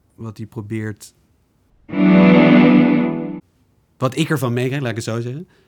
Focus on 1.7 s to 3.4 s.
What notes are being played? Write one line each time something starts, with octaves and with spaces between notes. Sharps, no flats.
E3 F#3 G#3 B3 D4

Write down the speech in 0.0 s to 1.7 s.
wat hij probeert.